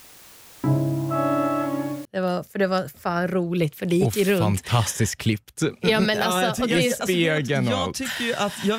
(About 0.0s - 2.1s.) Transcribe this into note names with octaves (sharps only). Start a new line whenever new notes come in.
G#2 C#3 E4
C#4 D4 E5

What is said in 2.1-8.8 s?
Det var, för det var fan roligt för det Och gick runt. fantastiskt klippt. Ja, men Ja, alltså, jag, och tycker, alltså, jag, och jag, tycker ju att, jag